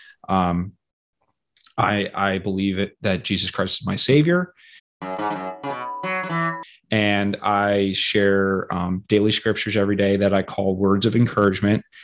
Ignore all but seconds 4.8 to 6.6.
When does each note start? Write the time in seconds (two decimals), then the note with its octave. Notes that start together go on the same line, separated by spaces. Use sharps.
5.02 F#2
5.18 G#2
5.30 G#2
5.35 F#2
5.63 C#3
5.70 B2
6.03 F#3
6.23 F#3
6.29 E3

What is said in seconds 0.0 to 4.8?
um, I I believe it that Jesus Christ is my Savior,